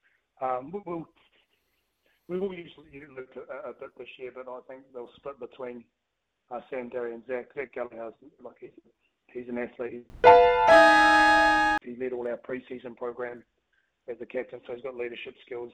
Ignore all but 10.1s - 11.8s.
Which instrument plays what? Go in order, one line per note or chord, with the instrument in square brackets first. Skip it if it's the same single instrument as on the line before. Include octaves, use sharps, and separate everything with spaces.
[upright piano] B4 F5 A5
[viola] D#4 G#5 [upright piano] E5